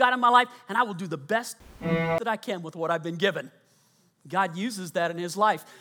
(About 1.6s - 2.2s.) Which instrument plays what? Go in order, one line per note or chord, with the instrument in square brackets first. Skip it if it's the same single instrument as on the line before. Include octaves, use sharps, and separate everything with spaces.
[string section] E3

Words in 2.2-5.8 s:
that I can with what I've been given. God uses that in his life.